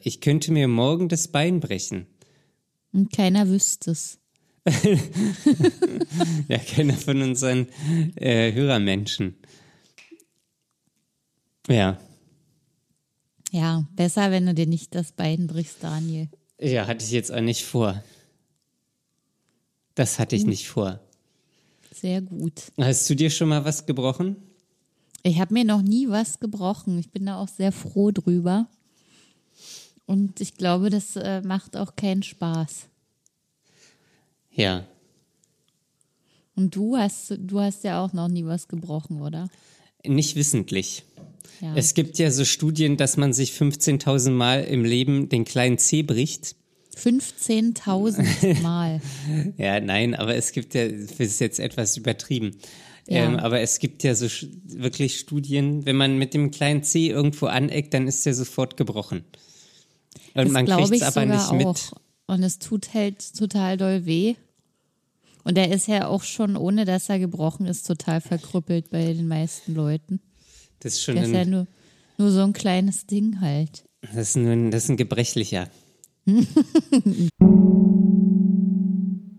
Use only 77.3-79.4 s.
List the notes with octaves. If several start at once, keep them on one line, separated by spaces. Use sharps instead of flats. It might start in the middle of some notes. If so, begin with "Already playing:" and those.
F#3 G#3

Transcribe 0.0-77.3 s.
Ich könnte mir morgen das Bein brechen. Und keiner wüsste es. Ja, keiner von unseren äh, Hörermenschen. Ja. Ja, besser, wenn du dir nicht das Bein brichst, Daniel. Ja, hatte ich jetzt auch nicht vor. Das hatte ich nicht vor. Sehr gut. Hast du dir schon mal was gebrochen? Ich habe mir noch nie was gebrochen. Ich bin da auch sehr froh drüber. Und ich glaube, das äh, macht auch keinen Spaß. Ja. Und du hast, du hast ja auch noch nie was gebrochen, oder? Nicht wissentlich. Ja. Es gibt ja so Studien, dass man sich 15.000 Mal im Leben den kleinen Zeh bricht. 15.000 Mal. Ja, nein, aber es gibt ja, das ist jetzt etwas übertrieben. Ja. Ähm, aber es gibt ja so wirklich Studien, wenn man mit dem kleinen Zeh irgendwo aneckt, dann ist der sofort gebrochen. Und das man kriegt es aber nicht auch. mit. Und es tut halt total doll weh. Und er ist ja auch schon, ohne dass er gebrochen ist, total verkrüppelt bei den meisten Leuten. Das ist schon Der ist ja ein, nur, nur so ein kleines Ding halt. das ist nur ein, das ist ein gebrechlicher. Ein